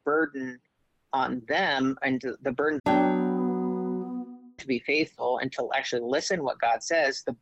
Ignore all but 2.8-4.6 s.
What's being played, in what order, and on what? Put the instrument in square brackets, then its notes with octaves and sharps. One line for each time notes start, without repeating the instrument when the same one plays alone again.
[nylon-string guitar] F#3 G5 [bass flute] B3 [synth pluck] D4